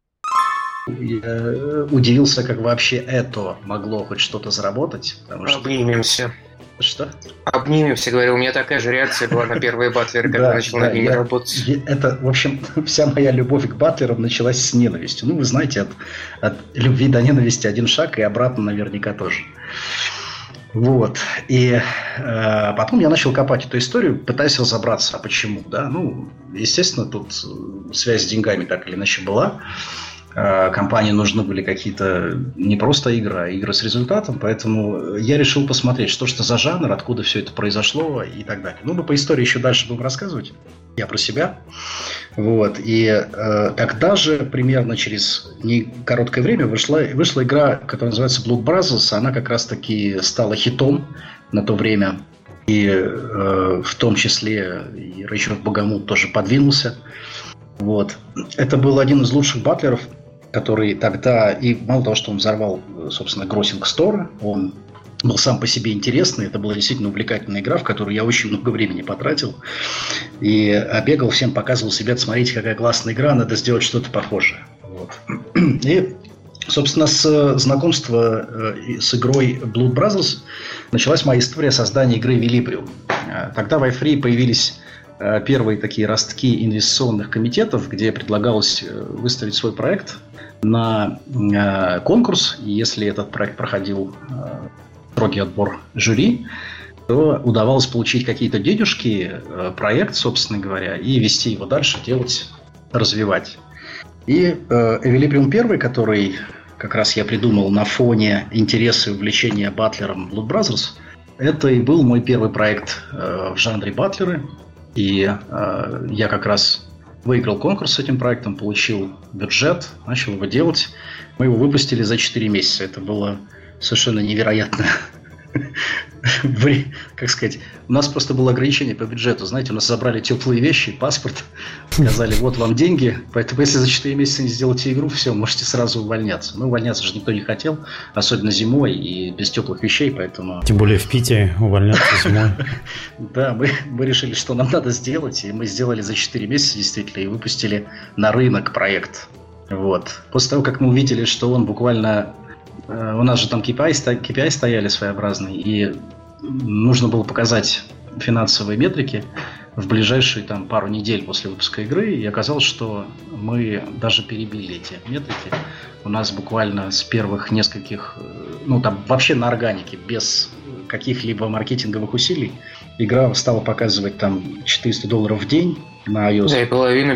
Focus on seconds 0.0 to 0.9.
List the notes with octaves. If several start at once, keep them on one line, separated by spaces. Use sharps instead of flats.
C6 C#6 D#6 E6 A6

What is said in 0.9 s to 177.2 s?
и э, удивился, как вообще это могло хоть что-то заработать. Потому что... Обнимемся. Что? Обнимемся, говорю, у меня такая же реакция была на первые батлеры, когда начал над ними работать. Это, в общем, вся моя любовь к батлерам началась с ненавистью. Ну, вы знаете, от, от любви до ненависти один шаг, и обратно наверняка тоже. Вот. И э, потом я начал копать эту историю, пытаясь разобраться, а почему, да. Ну, естественно, тут связь с деньгами так или иначе была. Э, компании нужны были какие-то не просто игры, а игры с результатом, поэтому я решил посмотреть, что это за жанр, откуда все это произошло и так далее. Ну, мы по истории еще дальше будем рассказывать. Я про себя. Вот. И э, тогда же, примерно через не короткое время, вышла, вышла игра, которая называется Blood Brothers. Она как раз-таки стала хитом на то время. И э, в том числе и Рейчер Богомут тоже подвинулся. Вот. Это был один из лучших батлеров который тогда, и мало того, что он взорвал, собственно, Гроссинг Стор, он был сам по себе интересный. Это была действительно увлекательная игра, в которую я очень много времени потратил. И бегал, всем показывал себя, смотрите, какая классная игра, надо сделать что-то похожее. Вот. И, собственно, с знакомства э, с игрой Blood Brothers началась моя история создания игры. Э, тогда в iFree появились э, первые такие ростки инвестиционных комитетов, где предлагалось выставить свой проект на э, конкурс. Если этот проект проходил э, строгий отбор жюри, то удавалось получить какие-то денежки, э, проект, собственно говоря, и вести его дальше, делать, развивать. И э, 1, который как раз я придумал на фоне интереса и увлечения батлером Blood Brothers, это и был мой первый проект э, в жанре батлеры. И э, я как раз выиграл конкурс с этим проектом, получил бюджет, начал его делать. Мы его выпустили за 4 месяца. Это было совершенно невероятно как сказать, у нас просто было ограничение по бюджету. Знаете, у нас забрали теплые вещи, паспорт, сказали, вот вам деньги, поэтому если за 4 месяца не сделаете игру, все, можете сразу увольняться. Ну, увольняться же никто не хотел, особенно зимой и без теплых вещей, поэтому... Тем более в Питере увольняться зимой. Да, мы, мы решили, что нам надо сделать, и мы сделали за 4 месяца действительно, и выпустили на рынок проект. Вот. После того, как мы увидели, что он буквально у нас же там KPI, KPI стояли своеобразные, и нужно было показать финансовые метрики в ближайшие там пару недель после выпуска игры, и оказалось, что мы даже перебили эти метрики. У нас буквально с первых нескольких, э, ну там вообще на органике, без каких-либо маркетинговых усилий, игра стала показывать там 400 долларов в день на iOS. Да, и половину